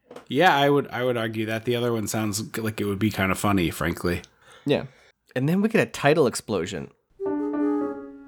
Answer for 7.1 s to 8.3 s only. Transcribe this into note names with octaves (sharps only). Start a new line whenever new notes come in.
G4
D4
G#4
D4
G#4
C#4